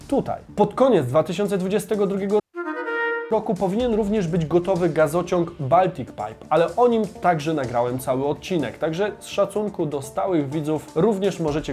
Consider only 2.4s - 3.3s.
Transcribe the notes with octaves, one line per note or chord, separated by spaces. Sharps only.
F4
D#4
B4
A#4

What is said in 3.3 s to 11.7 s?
roku powinien również być gotowy gazociąg Baltic Pipe, ale o nim także nagrałem cały odcinek, także z szacunku do stałych widzów również możecie